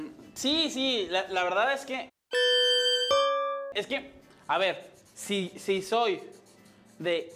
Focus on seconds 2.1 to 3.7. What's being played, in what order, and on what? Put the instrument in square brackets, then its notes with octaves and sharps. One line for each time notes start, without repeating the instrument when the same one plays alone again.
[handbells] B4 A6 [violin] G6
[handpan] C#5 [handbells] D6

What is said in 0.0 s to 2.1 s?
Sí, sí, la, la verdad es que.